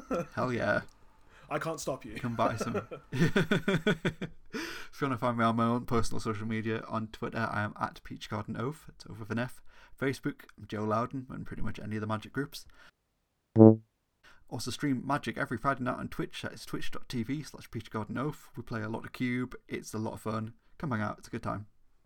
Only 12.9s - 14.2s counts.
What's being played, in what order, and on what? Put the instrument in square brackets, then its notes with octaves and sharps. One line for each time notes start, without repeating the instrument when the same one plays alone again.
[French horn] A2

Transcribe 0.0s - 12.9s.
Hell yeah. I can't stop you. come buy some. if you want to find me on my own personal social media, on Twitter I am at PeachGardenOaf, it's over with an F. Facebook, I'm Joe Loudon, and pretty much any of the Magic groups.